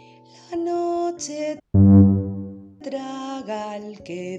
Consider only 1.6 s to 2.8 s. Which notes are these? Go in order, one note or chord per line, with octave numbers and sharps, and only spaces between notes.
G2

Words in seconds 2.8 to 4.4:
traga al que